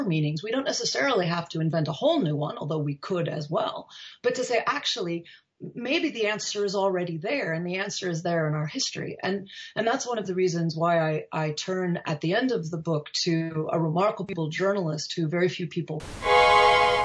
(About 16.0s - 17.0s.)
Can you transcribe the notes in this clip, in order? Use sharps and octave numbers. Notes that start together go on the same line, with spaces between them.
G#4 B4 D#5 F5 C6 C#6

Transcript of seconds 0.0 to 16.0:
meanings. We don't necessarily have to invent a whole new one, although we could as well. But to say, actually, maybe the answer is already there and the answer is there in our history. And, and that's one of the reasons why I, I turn at the end of the book to a remarkable journalist who very few people